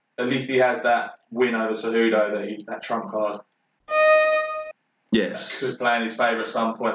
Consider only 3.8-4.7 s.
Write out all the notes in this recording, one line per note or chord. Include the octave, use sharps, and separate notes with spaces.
D#5